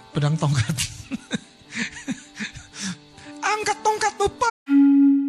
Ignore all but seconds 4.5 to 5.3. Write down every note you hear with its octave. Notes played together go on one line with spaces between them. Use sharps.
C#4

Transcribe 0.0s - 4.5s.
pedang tongkat. angkat tongkatmu,